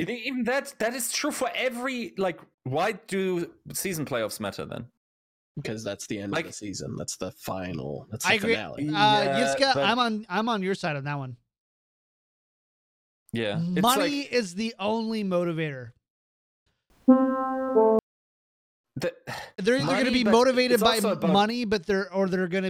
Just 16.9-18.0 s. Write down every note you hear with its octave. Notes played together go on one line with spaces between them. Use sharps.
C4
A3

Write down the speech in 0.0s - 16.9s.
You think Even that that is true for every like. Why do season playoffs matter then? because that's the end Like- of the season. That's the final. That's the I agree. finale. Uh, Yeah, Yiska, but- I'm on I'm on your side on that one. Yeah, Money like is the only motivator.